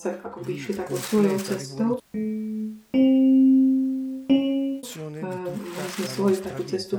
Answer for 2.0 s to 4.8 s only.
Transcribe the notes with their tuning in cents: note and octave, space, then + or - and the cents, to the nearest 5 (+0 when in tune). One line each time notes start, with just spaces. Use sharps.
A3 -30
C4 +15
C#4 -25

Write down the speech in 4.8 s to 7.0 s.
mali sme la svoju takú cestu